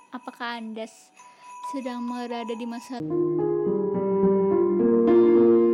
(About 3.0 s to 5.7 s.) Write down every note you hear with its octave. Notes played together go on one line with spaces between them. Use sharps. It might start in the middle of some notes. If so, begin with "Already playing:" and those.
Already playing: D#3
F4
G#4
G3
G3
G3
F4
A#3
F4
A#3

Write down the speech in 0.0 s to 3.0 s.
Apakah Anda sedang berada di masa